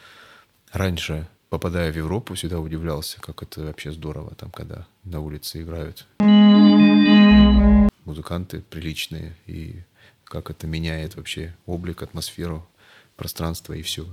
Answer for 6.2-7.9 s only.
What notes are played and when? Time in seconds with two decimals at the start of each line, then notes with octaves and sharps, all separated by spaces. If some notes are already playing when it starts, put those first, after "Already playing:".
Already playing: G#3
6.29 B3
6.55 D4
6.80 D#3
7.05 G#3 B3
7.31 B1
7.56 G1 G#3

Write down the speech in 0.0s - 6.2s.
раньше, попадая в Европу, всегда удивлялся, как это вообще здорово, там, когда на улице играют